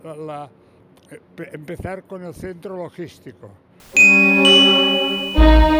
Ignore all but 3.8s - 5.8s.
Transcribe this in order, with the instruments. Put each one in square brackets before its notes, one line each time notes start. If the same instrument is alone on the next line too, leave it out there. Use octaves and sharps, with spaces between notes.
[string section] G3 C#4 [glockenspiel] D#7
[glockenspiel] F#7
[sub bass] A1 [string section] D#4